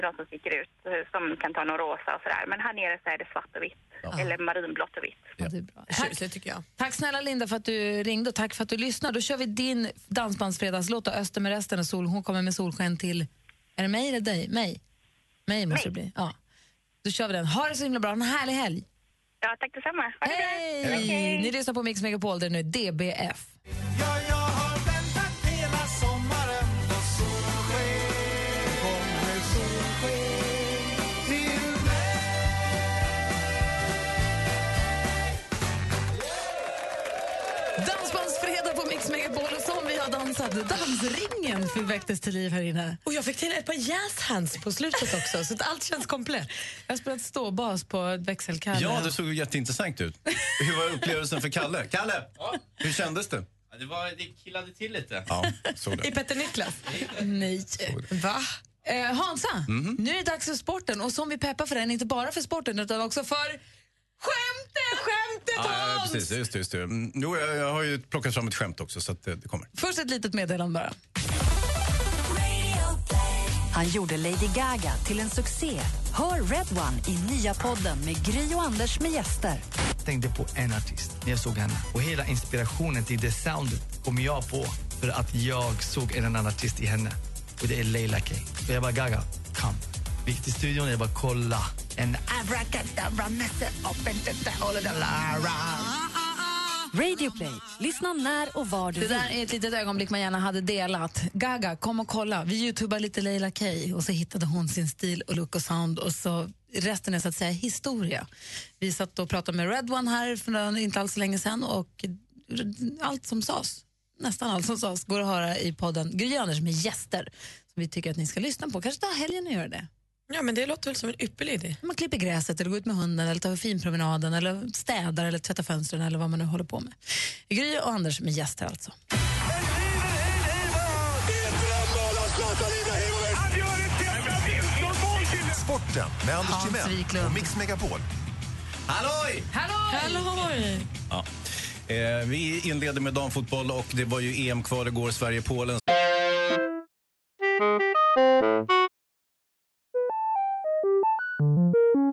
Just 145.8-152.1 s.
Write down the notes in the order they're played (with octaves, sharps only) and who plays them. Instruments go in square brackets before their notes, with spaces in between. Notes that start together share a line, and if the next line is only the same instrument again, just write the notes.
[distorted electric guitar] F3 [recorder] C5 [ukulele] F5
[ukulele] E4
[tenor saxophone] G4
G#3
G4
D#5
C4
A2
F#4
[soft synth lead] B4
A5
G5
D#5
G4
A5
F#6
D3
F3
A#4
C#4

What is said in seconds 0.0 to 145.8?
det de som sticker ut, eh, som kan ta någon rosa och sådär. Men här nere så är det svart och vitt. Eller marinblått och vitt. Ja, det är bra. Tjusigt tycker jag. Tack snälla Linda för att du ringde och tack för att du lyssnade. Då kör vi din dansbandsfredagslåt och Öster med resten och sol. Hon kommer med solsken till, är det mig eller dig? Mig? Mig måste det bli. Ja. Då kör vi den. Ha det så himla bra. En härlig helg. Ja, tack detsamma. Bra. Hej! Ni lyssnar på Mix Megapol där nu är DBF. Ja, har dansat. Dansringen för- väcktes till liv här inne. Och jag fick till ett par jazz hands på slutet också, så att allt känns komplett. Jag har spelat ståbas på ett växelkalle. Ja, det såg jätteintressant ut. Hur var upplevelsen för Kalle? Kalle, hur kändes det? Ja, det, var, det killade till lite. Ja, såg det. I Petter Niklas? Nej. Va? Eh, Hansa, Mhm. nu är det dags för sporten och som vi peppar för den, inte bara för sporten utan också för skämtet! Skämtet Ja, ja, Hans! precis. Just, just det. Mm, Jo, jag, jag har ju plockat fram ett skämt också, så att det, det kommer. Först ett litet meddelande bara. Han gjorde Lady Gaga till en succé. Hör Red One i nya podden med Gry och Anders med gäster. tänkte på en artist när jag såg henne. Och hela inspirationen till det soundet kom jag på för att jag såg en annan artist i henne. Och det är Leila K. Och jag bara, Gaga, kom. Gick till studion och jag bara, kolla. En abracadabra of Radio Play. Lyssna när och var du Det vill. där är ett litet ögonblick man gärna hade delat. Gaga, kom och kolla. Vi youtubar lite Leila K och så hittade hon sin stil och look och sound och så resten är så att säga historia. Vi satt och pratade med Red One här för inte alls så länge sedan och allt som sades, nästan allt som sades, går att höra i podden Gry Anders med gäster som vi tycker att ni ska lyssna på. Kanske ta helgen och göra det. Ja, men det låter väl som en ypperlig idé. Man klipper gräset eller går ut med hunden eller tar finpromenaden eller städar eller tvättar fönstren eller vad man nu håller på med. Gry och Anders med gäster alltså. Sporten med Anders Hans Timell Wiklund. och Mix Megapol. Halloj! Halloj! Ja. Eh, vi inleder med damfotboll och det var ju EM-kval igår, Sverige-Polen.